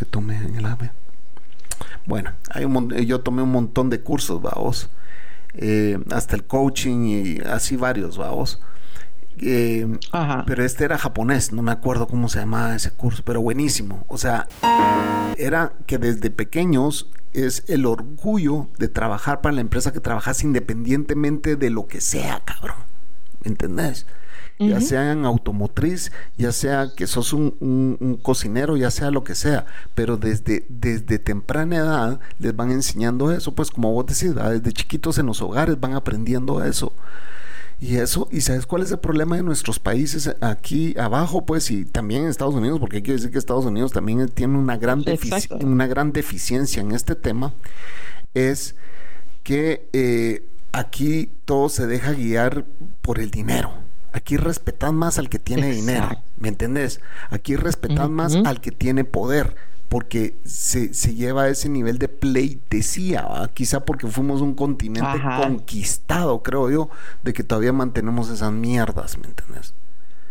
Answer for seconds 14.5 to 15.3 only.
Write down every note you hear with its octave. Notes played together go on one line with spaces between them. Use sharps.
A#3 A#5
G#2
G#2